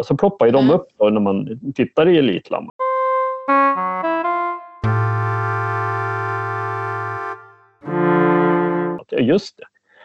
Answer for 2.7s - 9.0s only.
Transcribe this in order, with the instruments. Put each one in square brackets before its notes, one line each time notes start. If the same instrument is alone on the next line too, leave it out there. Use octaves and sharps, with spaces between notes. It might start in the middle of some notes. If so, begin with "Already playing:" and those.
[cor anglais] C5
C#4
F#3
E4
F4
[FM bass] A2 [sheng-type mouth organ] F4 G4 A4
[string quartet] D3 F3